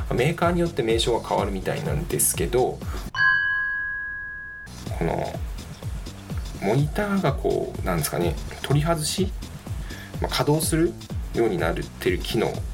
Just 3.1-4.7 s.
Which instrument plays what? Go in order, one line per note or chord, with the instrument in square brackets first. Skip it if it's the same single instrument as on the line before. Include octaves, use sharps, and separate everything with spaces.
[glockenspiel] C6 G6 G#6